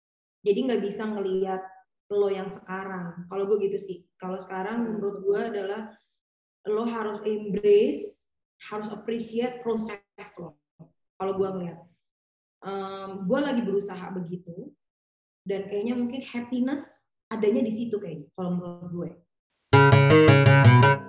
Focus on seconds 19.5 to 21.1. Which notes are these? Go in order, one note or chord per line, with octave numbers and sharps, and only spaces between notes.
C#3
C#3
D#3
C#3
C#3
B2
C#3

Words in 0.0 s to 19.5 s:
Jadi nggak bisa ngelihat lo yang sekarang. Kalau gue gitu sih. Kalau sekarang menurut gue adalah lo harus embrace, harus appreciate proses lo. Kalau gue ngeliat um, gue lagi berusaha begitu dan kayaknya mungkin happiness adanya di situ kayaknya kalau menurut gue